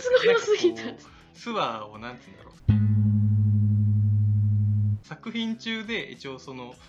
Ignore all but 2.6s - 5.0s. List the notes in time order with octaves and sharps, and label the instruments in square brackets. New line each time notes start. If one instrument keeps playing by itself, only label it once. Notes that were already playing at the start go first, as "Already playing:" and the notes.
[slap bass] G#2 G#3 A3